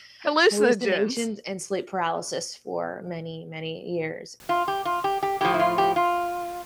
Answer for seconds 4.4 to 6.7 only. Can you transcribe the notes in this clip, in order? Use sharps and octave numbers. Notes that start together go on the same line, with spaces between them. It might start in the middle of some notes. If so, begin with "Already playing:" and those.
F4
G4
F4
G4
G4
A2 F3 G4
E4
F4
G4
F4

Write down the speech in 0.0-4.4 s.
Hallucinations and sleep paralysis for many many years.